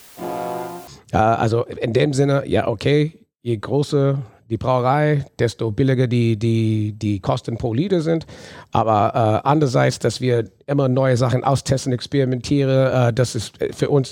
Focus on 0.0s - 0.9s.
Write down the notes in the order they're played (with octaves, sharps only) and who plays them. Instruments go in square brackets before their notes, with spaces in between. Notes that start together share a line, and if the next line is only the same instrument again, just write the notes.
[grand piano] A1 F4 G#4 [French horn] B2 [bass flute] F3 [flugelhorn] F5